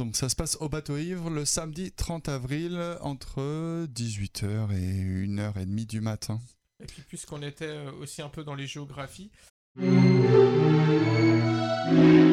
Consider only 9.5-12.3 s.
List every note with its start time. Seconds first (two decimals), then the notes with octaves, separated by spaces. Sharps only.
9.75 C3 F#3 C7
10.13 B2 G4 A4
10.49 D#3 A4
10.92 A#2 E4 C#7
11.34 E5 F#5
11.82 E3 C4 C#4 D#4 F#4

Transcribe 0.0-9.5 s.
Donc, ça se passe au bateau ivre le samedi 30 avril entre 18h et 1h30 du matin. Et puis, puisqu'on était euh, aussi un peu dans les géographies